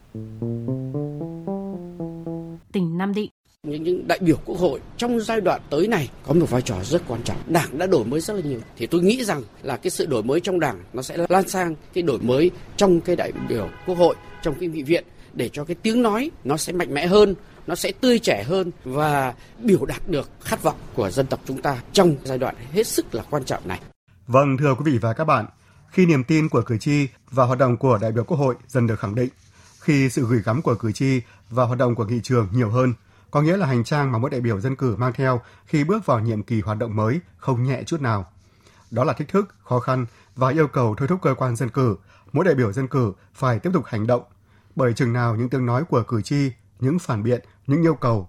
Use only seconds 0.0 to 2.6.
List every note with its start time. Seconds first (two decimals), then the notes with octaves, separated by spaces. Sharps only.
0.15 A2
0.42 A#2
0.68 C3
0.94 D3
1.21 E3
1.47 G3
1.73 F3
2.00 E3
2.27 E3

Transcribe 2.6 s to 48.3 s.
tỉnh Nam Định những, những đại biểu quốc hội trong giai đoạn tới này có một vai trò rất quan trọng. Đảng đã đổi mới rất là nhiều. Thì tôi nghĩ rằng là cái sự đổi mới trong đảng nó sẽ lan sang cái đổi mới trong cái đại biểu quốc hội, trong cái nghị viện để cho cái tiếng nói nó sẽ mạnh mẽ hơn, nó sẽ tươi trẻ hơn và biểu đạt được khát vọng của dân tộc chúng ta trong giai đoạn hết sức là quan trọng này. Vâng, thưa quý vị và các bạn, khi niềm tin của cử tri và hoạt động của đại biểu Quốc hội dần được khẳng định, khi sự gửi gắm của cử tri và hoạt động của nghị trường nhiều hơn, có nghĩa là hành trang mà mỗi đại biểu dân cử mang theo khi bước vào nhiệm kỳ hoạt động mới không nhẹ chút nào. Đó là thách thức, khó khăn và yêu cầu thôi thúc cơ quan dân cử, mỗi đại biểu dân cử phải tiếp tục hành động. Bởi chừng nào những tiếng nói của cử tri, những phản biện, những yêu cầu